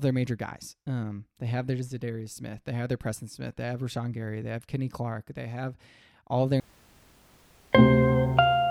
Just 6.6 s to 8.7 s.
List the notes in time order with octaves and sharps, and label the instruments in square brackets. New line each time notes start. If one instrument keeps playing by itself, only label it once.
[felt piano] D2 C3 [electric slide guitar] C5
[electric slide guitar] F5